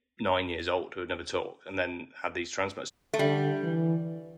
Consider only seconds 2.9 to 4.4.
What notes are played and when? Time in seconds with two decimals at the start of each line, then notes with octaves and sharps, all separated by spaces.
3.14 A3
3.19 D3 G3
3.63 E3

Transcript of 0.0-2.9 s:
nine years old who had never talked and then had these transplants.